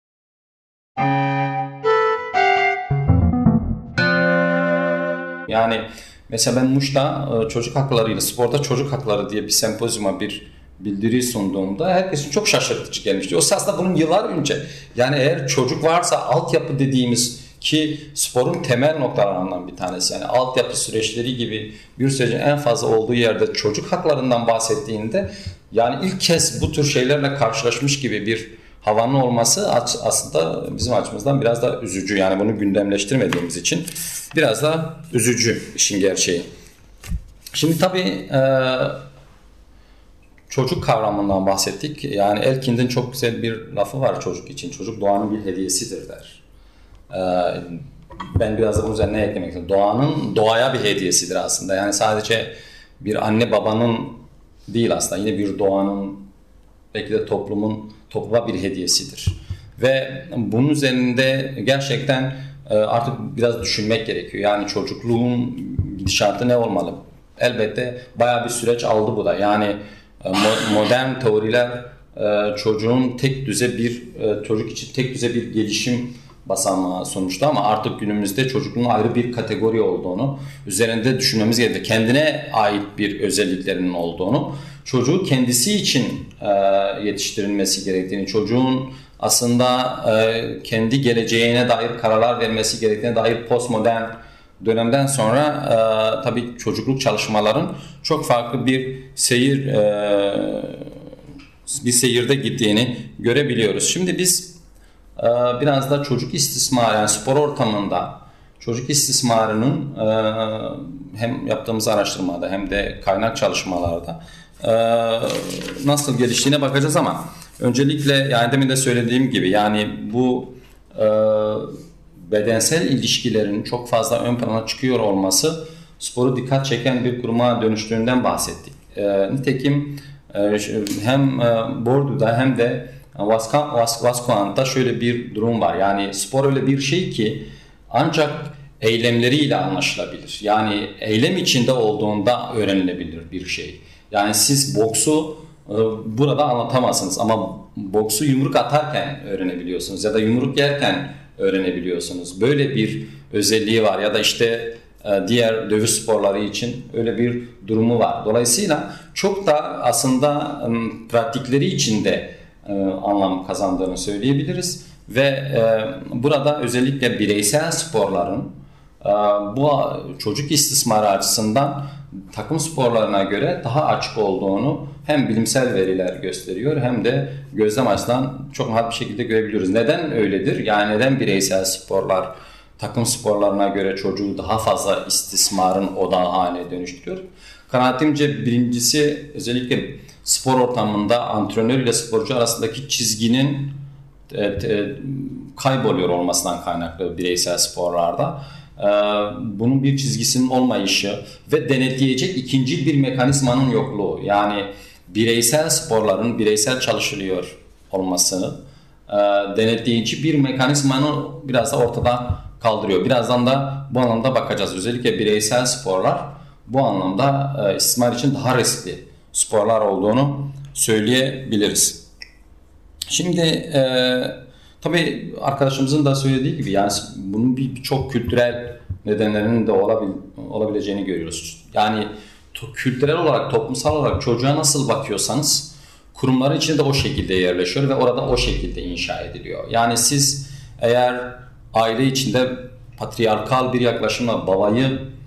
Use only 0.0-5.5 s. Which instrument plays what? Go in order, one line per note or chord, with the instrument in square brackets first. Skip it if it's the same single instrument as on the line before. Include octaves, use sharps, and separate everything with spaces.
[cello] C#3 [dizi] G5
[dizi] A4 [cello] B4
[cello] G4 F5 [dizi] F#5
[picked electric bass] C#3
F2 A2 E3 C4
E2 F3 A#3
B3
C3 E3 A3 A#3
E1
[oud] F3 [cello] C4 [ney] D5 [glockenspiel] F#6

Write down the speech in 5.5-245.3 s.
Yani mesela ben Muş'ta e, çocuk haklarıyla sporda çocuk hakları diye bir sempozyuma bir bildiri sunduğumda herkesin çok şaşırtıcı gelmişti. O aslında bunun yıllar önce yani eğer çocuk varsa altyapı dediğimiz ki sporun temel noktalarından bir tanesi yani altyapı süreçleri gibi bir sürecin en fazla olduğu yerde çocuk haklarından bahsettiğinde yani ilk kez bu tür şeylerle karşılaşmış gibi bir havanın olması aslında bizim açımızdan biraz da üzücü. Yani bunu gündemleştirmediğimiz için biraz da üzücü işin gerçeği. Şimdi tabii çocuk kavramından bahsettik. Yani Elkind'in çok güzel bir lafı var çocuk için. Çocuk doğanın bir hediyesidir der. Ee, ben biraz da bunun üzerine eklemek istiyorum. Doğanın doğaya bir hediyesidir aslında. Yani sadece bir anne babanın değil aslında. Yine bir doğanın belki de toplumun topluma bir hediyesidir. Ve bunun üzerinde gerçekten e, artık biraz düşünmek gerekiyor. Yani çocukluğun gidişatı ne olmalı? Elbette baya bir süreç aldı bu da. Yani e, modern teoriler e, çocuğun tek düze bir çocuk için tek düze bir gelişim basamağı sonuçta ama artık günümüzde çocukluğun ayrı bir kategori olduğunu, üzerinde düşünmemiz gerekiyor. Kendine ait bir özelliklerinin olduğunu, çocuğu kendisi için yetiştirilmesi gerektiğini, çocuğun aslında kendi geleceğine dair kararlar vermesi gerektiğine dair postmodern dönemden sonra e, tabii çocukluk çalışmaların çok farklı bir seyir e, bir seyirde gittiğini görebiliyoruz. Şimdi biz e, biraz da çocuk istismarı yani spor ortamında çocuk istismarının e, hem yaptığımız araştırmada hem de kaynak çalışmalarda e, nasıl geliştiğine bakacağız ama öncelikle yani demin de söylediğim gibi yani bu e, bedensel ilişkilerin çok fazla ön plana çıkıyor olması sporu dikkat çeken bir kuruma dönüştüğünden bahsettik. E, nitekim e, hem e, Bordeaux'da hem de Vascoant'ta şöyle bir durum var. Yani spor öyle bir şey ki ancak eylemleriyle anlaşılabilir. Yani eylem içinde olduğunda öğrenilebilir bir şey. Yani siz boksu e, burada anlatamazsınız ama boksu yumruk atarken öğrenebiliyorsunuz ya da yumruk yerken öğrenebiliyorsunuz. Böyle bir özelliği var ya da işte e, diğer dövüş sporları için öyle bir durumu var. Dolayısıyla çok da aslında pratikleri içinde e, anlam kazandığını söyleyebiliriz ve burada özellikle bireysel sporların bu çocuk istismarı açısından takım sporlarına göre daha açık olduğunu hem bilimsel veriler gösteriyor hem de gözlem açısından çok rahat bir şekilde görebiliyoruz. Neden öyledir? Yani neden bireysel sporlar takım sporlarına göre çocuğu daha fazla istismarın odağı haline dönüştürüyor? Kanaatimce birincisi özellikle spor ortamında antrenör ile sporcu arasındaki çizginin e, kayboluyor olmasından kaynaklı bireysel sporlarda. E, bunun bir çizgisinin olmayışı ve denetleyecek ikinci bir mekanizmanın yokluğu. Yani bireysel sporların bireysel çalışılıyor olmasını e, denetleyici bir mekanizmanı biraz da ortada kaldırıyor. Birazdan da bu anlamda bakacağız. Özellikle bireysel sporlar bu anlamda istismar için daha riskli sporlar olduğunu söyleyebiliriz. Şimdi e, tabii arkadaşımızın da söylediği gibi yani bunun bir çok kültürel nedenlerinin de olabil, olabileceğini görüyoruz. Yani kültürel olarak, toplumsal olarak çocuğa nasıl bakıyorsanız kurumların içinde de o şekilde yerleşiyor ve orada o şekilde inşa ediliyor. Yani siz eğer aile içinde patriarkal bir yaklaşımla babayı